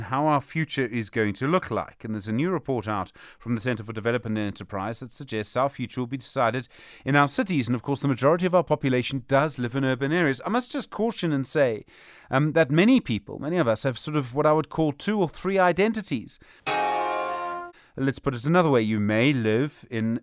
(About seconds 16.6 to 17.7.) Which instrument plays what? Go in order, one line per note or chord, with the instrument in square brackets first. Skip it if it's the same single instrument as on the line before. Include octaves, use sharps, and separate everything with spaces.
[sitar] F2 [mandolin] D#4 F#4 G#4
[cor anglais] F4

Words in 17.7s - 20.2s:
Let's put it another way. You may live in